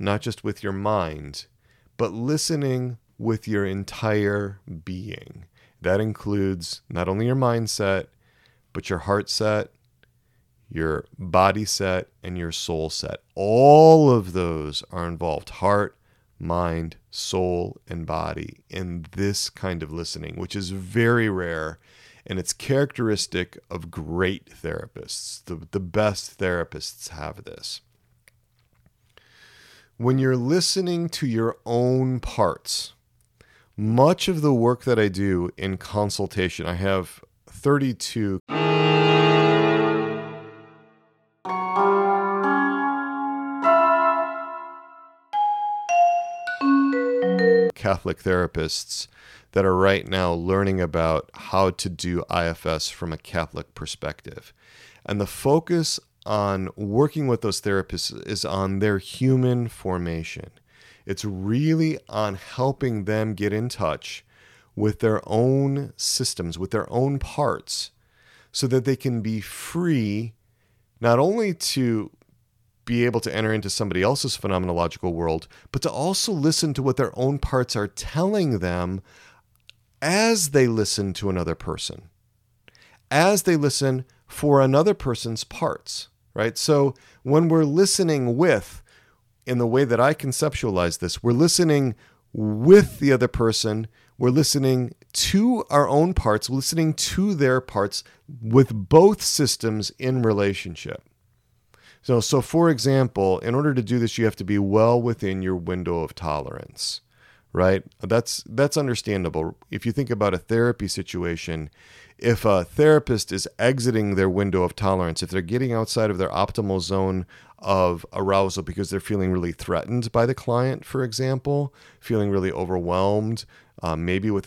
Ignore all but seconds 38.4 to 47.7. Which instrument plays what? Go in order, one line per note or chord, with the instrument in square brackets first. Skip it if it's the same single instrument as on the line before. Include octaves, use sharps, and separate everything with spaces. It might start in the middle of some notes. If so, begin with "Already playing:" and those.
[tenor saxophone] A2 [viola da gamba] D#3 G#4
[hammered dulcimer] F#3 C#6
G3 F4
C#4
F4 E5 B5
[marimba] G#5
F5
F#6
C#4
B4
F#3
A#4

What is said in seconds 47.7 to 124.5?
Catholic therapists that are right now learning about how to do IFS from a Catholic perspective. And the focus on working with those therapists is on their human formation. It's really on helping them get in touch with their own systems, with their own parts, so that they can be free not only to be able to enter into somebody else's phenomenological world, but to also listen to what their own parts are telling them as they listen to another person, as they listen for another person's parts, right? So when we're listening with, in the way that I conceptualize this, we're listening with the other person, we're listening to our own parts, listening to their parts with both systems in relationship. So, so for example, in order to do this, you have to be well within your window of tolerance, right? That's that's understandable. If you think about a therapy situation, if a therapist is exiting their window of tolerance, if they're getting outside of their optimal zone of arousal because they're feeling really threatened by the client, for example, feeling really overwhelmed, um, maybe with